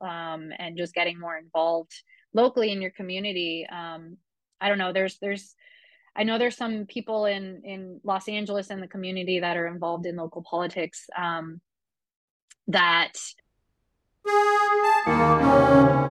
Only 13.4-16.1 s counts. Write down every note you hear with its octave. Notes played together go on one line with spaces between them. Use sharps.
G#4
A5
D#2 A#3 C#7
C3 A#3 C#4
C#3 C#5